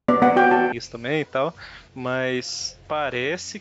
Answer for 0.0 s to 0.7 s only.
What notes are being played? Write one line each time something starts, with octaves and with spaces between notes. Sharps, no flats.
B3 D5
B3 F#5
F#4 G5
F#4 A5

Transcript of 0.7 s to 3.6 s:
isso também e tal. Mas parece